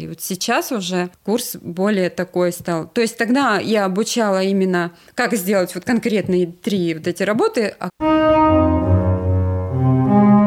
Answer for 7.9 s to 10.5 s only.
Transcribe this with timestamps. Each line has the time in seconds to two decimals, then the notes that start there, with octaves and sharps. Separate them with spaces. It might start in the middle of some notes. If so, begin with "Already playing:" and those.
8.02 D#4
8.47 F2
8.80 F#2
9.19 F#2
9.71 C3
10.08 G#3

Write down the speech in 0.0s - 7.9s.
И вот сейчас уже курс более такой стал. То есть тогда я обучала именно, как сделать вот конкретные три вот эти работы, а